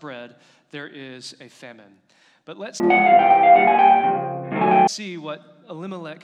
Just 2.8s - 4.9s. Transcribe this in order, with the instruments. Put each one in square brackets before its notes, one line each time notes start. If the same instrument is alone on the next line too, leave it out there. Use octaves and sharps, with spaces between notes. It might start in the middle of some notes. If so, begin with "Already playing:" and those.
Already playing: [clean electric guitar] E2 F3 G#3
F#5
C3 E3 G3 F5
G5
G5
F5
A#2 G3 F#5
G#5
G5
G5
F2 C#3
G2 D#3 F#3 A3
G#5
G5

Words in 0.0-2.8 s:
bread, there is a famine. But let's